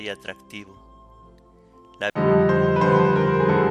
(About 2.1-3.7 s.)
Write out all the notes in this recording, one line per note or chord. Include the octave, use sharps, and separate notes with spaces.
F2 D3 G3 D#5
C5
B4
F2 D3 G3 C5
A#4
G#4
D3 G3 A4